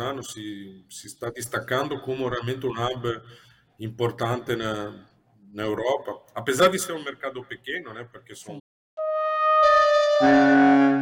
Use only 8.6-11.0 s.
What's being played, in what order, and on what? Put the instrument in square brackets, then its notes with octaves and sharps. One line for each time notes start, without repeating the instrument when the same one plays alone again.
[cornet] D#5
[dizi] D5
[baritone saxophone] C#3 [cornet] F#5